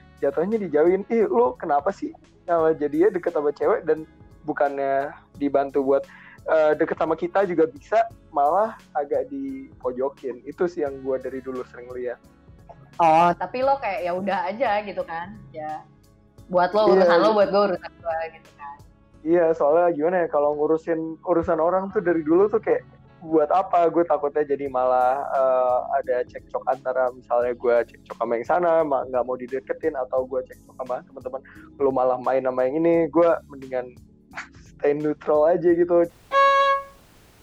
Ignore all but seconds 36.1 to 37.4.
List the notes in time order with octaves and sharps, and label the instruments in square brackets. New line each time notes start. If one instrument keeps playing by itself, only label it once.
[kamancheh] C#5